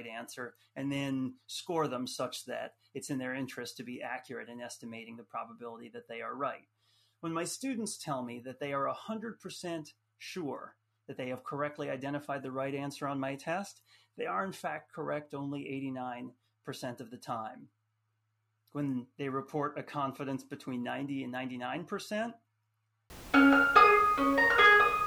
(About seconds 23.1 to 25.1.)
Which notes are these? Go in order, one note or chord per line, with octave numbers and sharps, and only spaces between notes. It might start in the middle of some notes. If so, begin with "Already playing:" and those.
C#4 F6
F6
G#4 D#6
C#4
A#5
F6
G#4 D#6
D#6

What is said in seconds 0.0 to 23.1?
answer and then score them such that it's in their interest to be accurate in estimating the probability that they are right. When my students tell me that they are 100% sure that they have correctly identified the right answer on my test, they are in fact correct only 89% of the time. When they report a confidence between 90 and 99%,